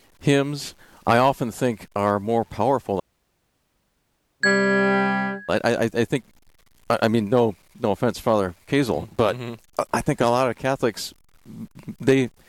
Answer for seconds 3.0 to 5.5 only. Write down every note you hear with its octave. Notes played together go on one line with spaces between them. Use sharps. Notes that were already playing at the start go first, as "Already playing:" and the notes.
C3 G3 G#6